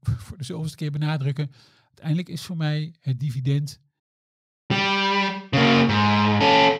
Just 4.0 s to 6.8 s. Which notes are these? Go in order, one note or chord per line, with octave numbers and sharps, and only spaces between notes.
G3
C#3 A#3
G#2
C#4 A4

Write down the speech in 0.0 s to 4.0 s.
voor de zoveelste keer benadrukken. Uiteindelijk is voor mij het dividend